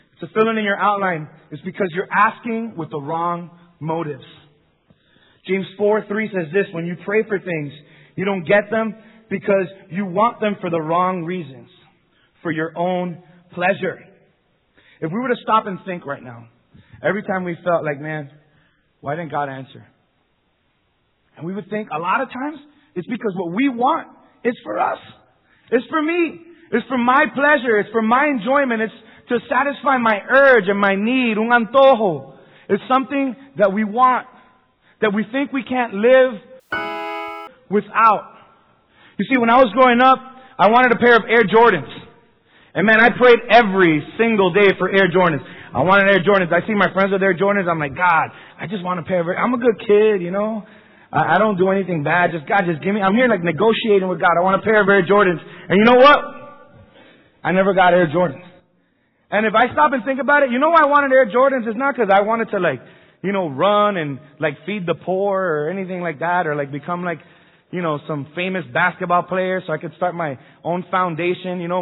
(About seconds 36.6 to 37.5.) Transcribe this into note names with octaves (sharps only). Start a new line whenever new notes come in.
E4 G#4 D#6 E6 F#6 C#7